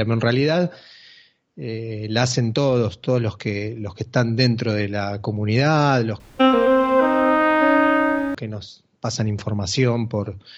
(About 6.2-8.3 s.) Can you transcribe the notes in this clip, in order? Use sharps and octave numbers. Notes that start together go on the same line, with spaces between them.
C4 C5
A#3
C4
D#4
C#4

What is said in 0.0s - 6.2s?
pero en realidad eh, la hacen todos, todos los que, los que están dentro de la comunidad, los